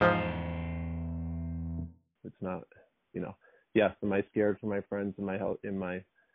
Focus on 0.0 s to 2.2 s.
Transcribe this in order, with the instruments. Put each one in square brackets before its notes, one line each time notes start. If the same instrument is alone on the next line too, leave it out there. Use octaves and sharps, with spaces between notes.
[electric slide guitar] E2 C5 [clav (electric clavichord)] G#2 F3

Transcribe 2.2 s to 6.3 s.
It's not, you know, yes, am I scared for my friends and my health, in my,